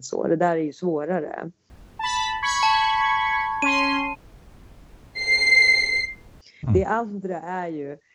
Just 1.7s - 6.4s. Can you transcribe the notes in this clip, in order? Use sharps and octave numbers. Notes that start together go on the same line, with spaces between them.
A5 B5
B5 C#6 G#6
A5
C#4 C6 D#7
C7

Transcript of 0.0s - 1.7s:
Så. Det där är ju svårare.